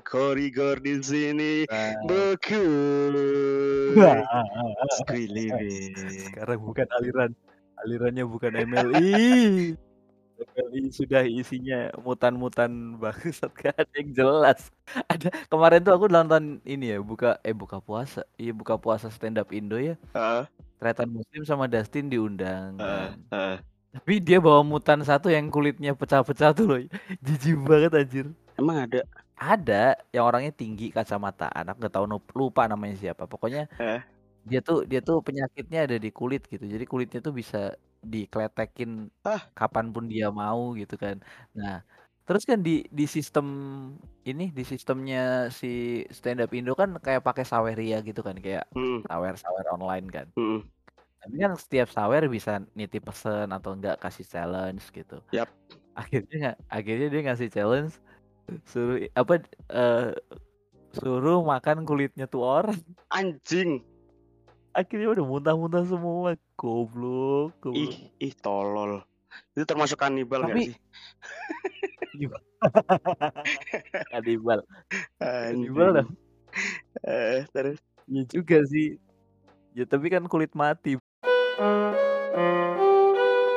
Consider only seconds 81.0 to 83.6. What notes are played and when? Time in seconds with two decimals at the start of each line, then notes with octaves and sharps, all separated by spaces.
81.25 B4
81.62 G#3
81.94 C#5
82.35 F3
82.78 G4
83.16 B4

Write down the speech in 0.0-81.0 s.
Korigor di sini. Beku. Sekarang bukan aliran, alirannya bukan MLI. MLI sudah isinya mutan-mutan bangsat gak ada yang jelas. Ada kemarin tuh aku nonton ini ya, buka eh buka puasa. Iya buka puasa stand up Indo ya. Heeh. Tretan Muslim sama Dustin diundang heeh. Tapi dia bawa mutan satu yang kulitnya pecah-pecah tuh loh. Jijik banget anjir. Emang ada? Ada yang orangnya tinggi kacamata anak nggak tahu lupa namanya siapa. Pokoknya Eh. dia tuh dia tuh penyakitnya ada di kulit gitu. Jadi kulitnya tuh bisa dikletekin Ah. kapan pun dia mau gitu kan. Nah, terus kan di di sistem ini di sistemnya si stand up Indo kan kayak pakai saweria gitu kan kayak Mm, sawer-sawer online kan. mm, Tapi kan setiap sawer bisa nitip pesen atau enggak kasih challenge gitu. Yap. Akhirnya akhirnya dia ngasih challenge suruh apa eh, suruh makan kulitnya tuh orang. Anjing. Akhirnya udah muntah-muntah semua. Goblok, goblok. Ih, ih tolol. Itu termasuk kanibal gak Tapi- sih? Kanibal. Kanibal dah. Eh, terus. Ya juga sih. Ya tapi kan kulit mati,